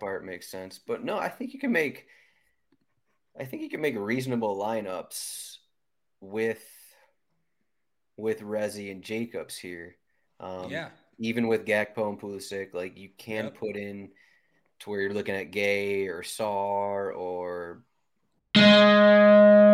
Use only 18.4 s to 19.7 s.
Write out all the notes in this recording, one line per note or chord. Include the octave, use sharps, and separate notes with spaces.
G#3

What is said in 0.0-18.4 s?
Noppert makes sense, but no, I think you can make. I think you can make reasonable lineups with with Rezi and Jakobs here. Um, yeah, even with Gakpo and Pulisic, like you can Yep. put in to where you're looking at Gueye or Sarr or